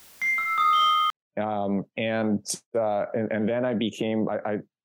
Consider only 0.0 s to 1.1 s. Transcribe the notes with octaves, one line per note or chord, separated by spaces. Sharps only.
C7
E6
D#6
G7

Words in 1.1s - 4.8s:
Um, and, uh, and, and then I became, I, I,